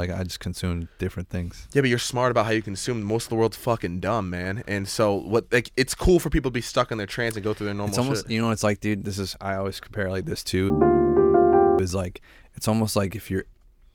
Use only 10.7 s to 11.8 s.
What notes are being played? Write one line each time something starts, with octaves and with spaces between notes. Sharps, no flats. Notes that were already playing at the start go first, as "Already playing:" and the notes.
Already playing: D#2 D3 A3 G4
F4 F5
G4 G5
F4 F5
G4 G5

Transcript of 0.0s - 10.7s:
Like I just consume different things. Yeah, but you're smart about how you consume. Most of the world's fucking dumb, man. And so what? Like, it's cool for people to be stuck in their trance and go through their normal It's almost shit. you know what it's like, dude. This is I always compare like this too.